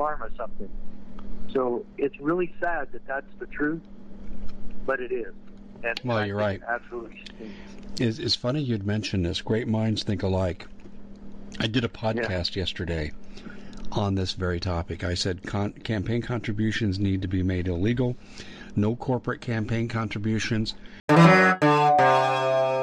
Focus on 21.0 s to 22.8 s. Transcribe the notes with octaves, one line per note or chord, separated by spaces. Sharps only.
D3
E3
F#2 F#3
D3
C3